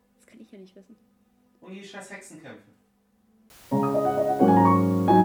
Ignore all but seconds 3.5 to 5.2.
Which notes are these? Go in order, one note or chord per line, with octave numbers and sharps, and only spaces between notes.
C#3 G#3 C#4 A#5
D#6
D#5
F#5
D#5
F#5
G#2 F#3 A#3 C#4 F#5
G#5
A#5
C#6
F#3 D#4 G#5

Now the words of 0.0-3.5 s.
Das kann ich ja nicht wissen. und gegen die scheiß Hexen kämpfen.